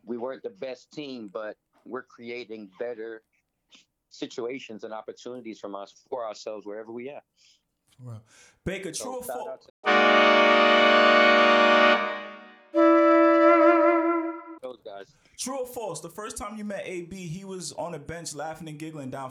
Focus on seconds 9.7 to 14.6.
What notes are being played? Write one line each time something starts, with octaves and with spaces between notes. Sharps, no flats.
G#3 A#3 D#4 F#4 D5 F#5
E4 D5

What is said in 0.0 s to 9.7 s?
we weren't the best team, but we're creating better situations and opportunities from us for ourselves wherever we are. Well, Baker, So true or false?